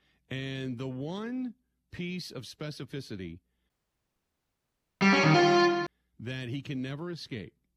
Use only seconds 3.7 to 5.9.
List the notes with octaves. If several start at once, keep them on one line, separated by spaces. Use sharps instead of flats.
G3
C#4
D#3
F4